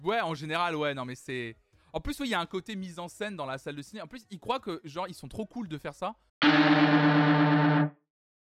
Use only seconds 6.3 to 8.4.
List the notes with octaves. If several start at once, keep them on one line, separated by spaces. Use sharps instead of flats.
D3 D#3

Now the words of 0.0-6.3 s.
Ouais, en général, ouais, non mais c'est. En plus, il y a un côté mise en scène dans la salle de ciné. En plus, ils croient que, genre, ils sont trop cool de faire ça.